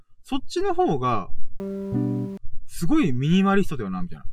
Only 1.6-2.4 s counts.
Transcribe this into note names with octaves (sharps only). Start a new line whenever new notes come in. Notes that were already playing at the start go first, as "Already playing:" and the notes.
Already playing: G3
B2 B3 D4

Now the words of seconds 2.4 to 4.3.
すごいミニマリストだよな、みたいな。